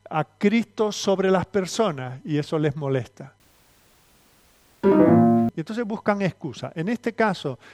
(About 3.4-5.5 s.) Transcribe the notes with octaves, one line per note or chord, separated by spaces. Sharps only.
G3
D#4
E3
A#2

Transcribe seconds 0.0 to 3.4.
a Cristo sobre las personas y eso les molesta.